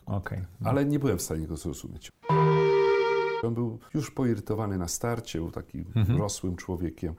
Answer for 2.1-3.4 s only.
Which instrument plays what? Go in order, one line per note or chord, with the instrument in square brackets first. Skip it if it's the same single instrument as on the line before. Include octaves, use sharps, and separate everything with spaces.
[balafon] D#3 [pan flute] G4 [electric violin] A#4